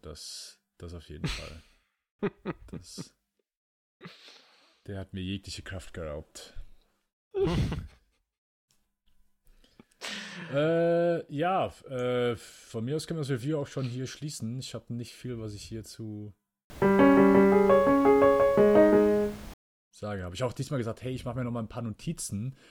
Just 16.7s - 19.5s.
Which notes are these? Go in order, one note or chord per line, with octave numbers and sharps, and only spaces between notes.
G3
C#4
G3
G3
G#4
C#5
C#4
G#4
C#5
C#5
G#3
D#4
G#3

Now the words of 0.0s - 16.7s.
Das, das auf jeden Fall. Das, der hat mir jegliche Kraft geraubt. äh, ja, äh, von mir aus können wir das Review auch schon hier schließen. Ich habe nicht viel, was ich hierzu